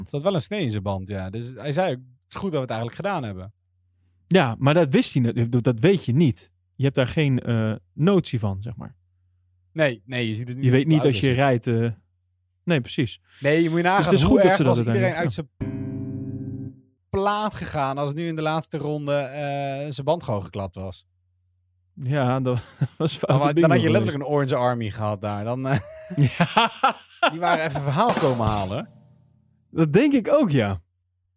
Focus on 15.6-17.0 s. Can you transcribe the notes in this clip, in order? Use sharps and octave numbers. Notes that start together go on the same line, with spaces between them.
G1 G#2 C3 C#4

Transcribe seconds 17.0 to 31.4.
plaat gegaan als nu in de laatste ronde eh, zijn band gewoon geklapt was. Ja, dat was fout. Dan, dan had je letterlijk een Orange Army gehad daar. Dan, eh, Die waren even verhaal komen halen. Dat denk ik ook, ja.